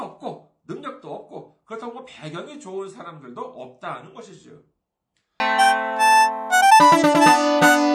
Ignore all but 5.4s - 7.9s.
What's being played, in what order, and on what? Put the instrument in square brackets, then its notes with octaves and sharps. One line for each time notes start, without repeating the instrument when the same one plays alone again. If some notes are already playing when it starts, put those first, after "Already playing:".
Already playing: [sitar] A3 C4
[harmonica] G5
A5
F#5
G5
A5
[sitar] D4 [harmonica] B5
[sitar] E4
D4
E4
[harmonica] A5
[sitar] B3 D4
[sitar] B3 D4 [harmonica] F#5